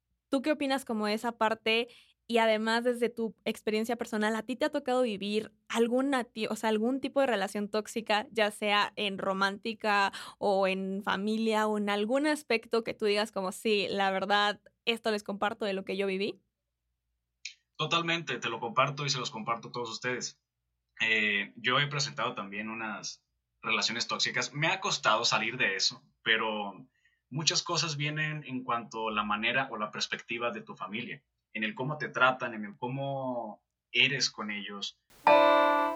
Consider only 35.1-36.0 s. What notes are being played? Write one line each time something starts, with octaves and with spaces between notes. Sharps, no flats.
D4 E4 C5 D5 A5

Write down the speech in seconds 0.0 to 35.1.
¿tú qué opinas como esa parte? Y además, desde tu experiencia personal, ¿a ti te ha tocado vivir alguna, o sea, algún tipo de relación tóxica, ya sea en romántica o en familia o en algún aspecto que tú digas como, sí, la verdad, esto les comparto de lo que yo viví? Totalmente, te lo comparto y se los comparto a todos ustedes. Eh, yo he presentado también unas relaciones tóxicas. Me ha costado salir de eso, pero muchas cosas vienen en cuanto a la manera o la perspectiva de tu familia, en el cómo te tratan, en el cómo eres con ellos.